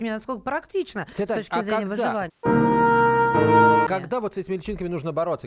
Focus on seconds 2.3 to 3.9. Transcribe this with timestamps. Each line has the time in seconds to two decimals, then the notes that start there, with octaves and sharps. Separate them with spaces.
2.45 C2 C3 D#3 A#3 A#4
3.34 A1 A2 A3 D#4 A#4